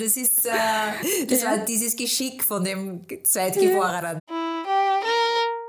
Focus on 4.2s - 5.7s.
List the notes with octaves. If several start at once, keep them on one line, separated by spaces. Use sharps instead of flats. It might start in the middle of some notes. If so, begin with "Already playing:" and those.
E4
G4
A#4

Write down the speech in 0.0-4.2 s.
das ist, äh, das ja. war dieses Geschick von dem Zweitgeborenen.